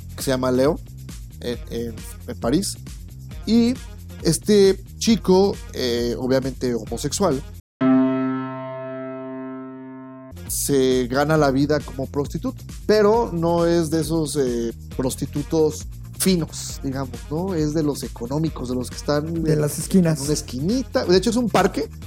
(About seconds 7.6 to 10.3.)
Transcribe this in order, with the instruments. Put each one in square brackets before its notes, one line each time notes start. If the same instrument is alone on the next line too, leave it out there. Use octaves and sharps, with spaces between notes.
[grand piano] C3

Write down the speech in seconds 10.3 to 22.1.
se gana la vida como prostituto, pero no es de esos eh, prostitutos finos, digamos, ¿no? Es de los económicos, de los que están De en- las esquinas. en una esquinita. De hecho, es un parque,